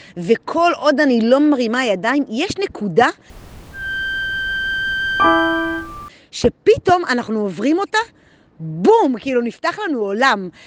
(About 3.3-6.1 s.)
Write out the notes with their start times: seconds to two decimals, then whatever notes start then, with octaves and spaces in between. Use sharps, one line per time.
3.75 G6
5.20 E4 G#5 D6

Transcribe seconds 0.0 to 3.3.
וכל עוד אני לא מרימה ידיים, יש נקודה